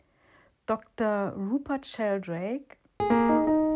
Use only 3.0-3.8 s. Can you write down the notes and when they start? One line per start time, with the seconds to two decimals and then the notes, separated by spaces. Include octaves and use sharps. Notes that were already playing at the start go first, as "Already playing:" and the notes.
Already playing: G#4
3.10 A#3
3.29 D#4
3.47 D#4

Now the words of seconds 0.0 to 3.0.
Dr. Rupert Sheldrake